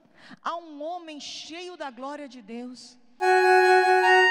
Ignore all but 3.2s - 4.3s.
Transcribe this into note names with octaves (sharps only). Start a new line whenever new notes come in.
F#4 G#5
F#4
F#4
F#4
F#4 A#5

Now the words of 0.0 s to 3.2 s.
Há um homem cheio da glória de Deus